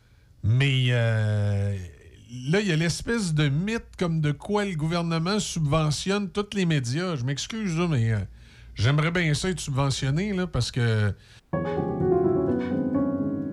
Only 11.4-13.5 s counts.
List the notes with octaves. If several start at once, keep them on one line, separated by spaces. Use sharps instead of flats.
E2 C#5
G#4
C#3 F3 G#3 G4
G4
E2 F#4
F4
C#3 F3 G#3 E4
C#4
F#2 B3
D#3 G#3 C4
F#2 C#4
D#3 G#3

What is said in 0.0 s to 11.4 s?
Mais euh, là, il y a l'espèce de mythe comme de quoi le gouvernement subventionne tous les médias. Je m'excuse, mais euh, j'aimerais bien ça être subventionné, là, parce que